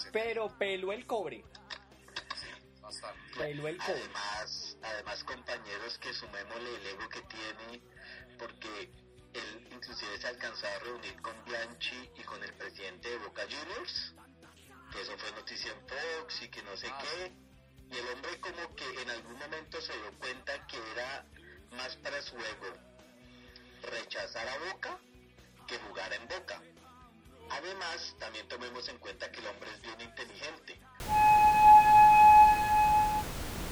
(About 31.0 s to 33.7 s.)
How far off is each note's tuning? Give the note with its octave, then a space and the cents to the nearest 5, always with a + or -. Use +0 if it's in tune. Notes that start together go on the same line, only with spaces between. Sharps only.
G#5 +35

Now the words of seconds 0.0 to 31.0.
Pero peló el cobre. Bastante. Peló el cobre. Además, además compañeros que sumémosle el ego que tiene, porque él inclusive se alcanzó a reunir con Bianchi y con el presidente de Boca Juniors, que eso fue noticia en Fox y que no sé Ah, qué, y el hombre como que en algún momento se dio cuenta que era más para su ego rechazar a Boca que jugar en Boca. Además, también tomemos en cuenta que el hombre es bien inteligente,